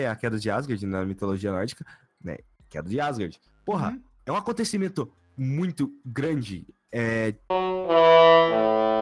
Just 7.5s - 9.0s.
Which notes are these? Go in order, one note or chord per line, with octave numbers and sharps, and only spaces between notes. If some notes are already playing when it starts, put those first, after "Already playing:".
Already playing: F#3
E3
A2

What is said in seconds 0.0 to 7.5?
é a queda de Asgard na mitologia nórdica, né? Queda de Asgard. Porra, Uhum. é um acontecimento muito grande. É,